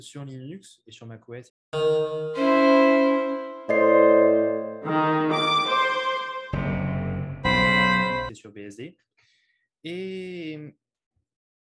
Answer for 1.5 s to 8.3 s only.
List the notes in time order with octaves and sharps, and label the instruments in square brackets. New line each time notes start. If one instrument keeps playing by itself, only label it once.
[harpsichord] D#3
[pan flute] C#4 [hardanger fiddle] E4 C5
[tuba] A2 [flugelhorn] C5 [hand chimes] D5 D#5 C7
[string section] D#3
D6
C5
[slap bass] F#1 C3
[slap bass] B1 C#3 [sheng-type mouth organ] C5 B5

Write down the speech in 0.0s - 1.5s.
sur Linux et sur macOS